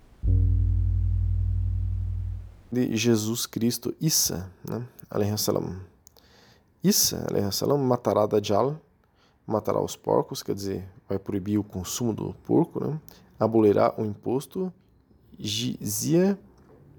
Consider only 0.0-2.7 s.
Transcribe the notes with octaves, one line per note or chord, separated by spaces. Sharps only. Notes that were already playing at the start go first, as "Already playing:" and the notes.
G#1 F#2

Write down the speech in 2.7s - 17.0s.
de Jesus Cristo, Isa, né? Isa, salam, matará Dajjal, matará os porcos, quer dizer, vai proibir o consumo do porco, né? abolirá o imposto, jizia,